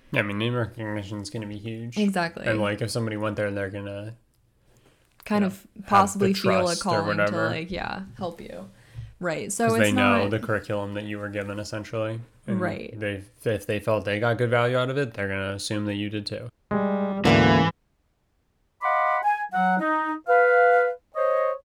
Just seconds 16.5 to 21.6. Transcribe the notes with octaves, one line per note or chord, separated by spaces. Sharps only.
G3 G#3
D2 G#2 D3 E3 A#3 C#4 E4
D#5 F5 F#5 B5 C6 D6
G#5
F#3 F#5
D#4
B4 F5
C5 C#5 D#5